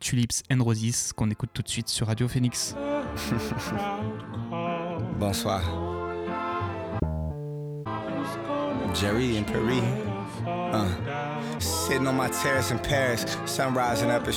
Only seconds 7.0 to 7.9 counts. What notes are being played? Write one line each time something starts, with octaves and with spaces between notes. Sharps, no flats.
D#2
D3